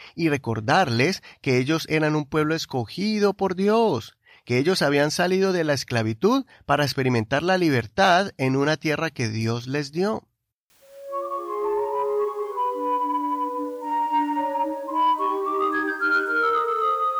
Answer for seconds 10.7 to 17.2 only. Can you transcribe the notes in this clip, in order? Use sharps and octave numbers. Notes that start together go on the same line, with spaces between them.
C#5
F4 C#6
D6
C#6
G#4
C6
C#5 A5
A#5
G#4 B5
C6
G4 C#6
C6
B4
B5
D4
D4
B4
D4
D4 A#5
D4
C#5
D#4
C6
D#4 B5
G4 C#6
D#4 D6
D#6
G4 G#6
G6
D#4 F6
F#6
A#4 F6
E6
A4 D#6
E6
C5 D#6